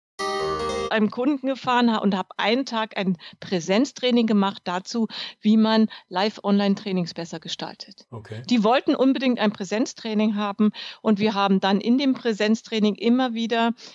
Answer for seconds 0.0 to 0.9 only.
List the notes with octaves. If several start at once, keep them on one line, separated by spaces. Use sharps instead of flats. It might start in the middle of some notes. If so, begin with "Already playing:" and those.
D#4 G4
D#2
A#3
C5